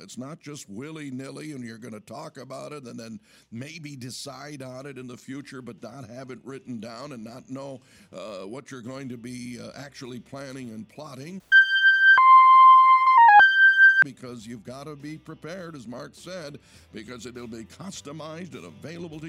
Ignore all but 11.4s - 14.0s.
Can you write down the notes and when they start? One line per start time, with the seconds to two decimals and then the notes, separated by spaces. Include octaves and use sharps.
11.52 G6
12.18 C6
13.06 C6
13.18 A#5
13.28 G#5
13.39 G6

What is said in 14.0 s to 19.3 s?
because you've got to be prepared, as Mark said, because it'll be customized and to